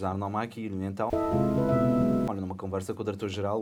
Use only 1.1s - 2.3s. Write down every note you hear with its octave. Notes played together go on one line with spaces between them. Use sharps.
E4 A4 D#5 E5
C3 G#3 F4
C#3 B4
B2 E5
F#3 G#3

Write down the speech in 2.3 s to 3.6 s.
olha, numa conversa com o diretor-geral,